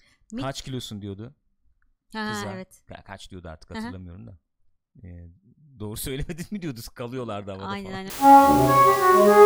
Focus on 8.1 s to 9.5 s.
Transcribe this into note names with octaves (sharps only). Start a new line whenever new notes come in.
C#4
D2
C3
C#5
G4
F#4
G#3
G#4